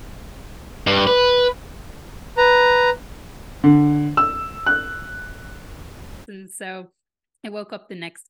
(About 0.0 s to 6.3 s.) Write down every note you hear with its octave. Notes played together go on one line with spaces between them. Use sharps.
G2
B4
B4 A#5
D3
E6
F#6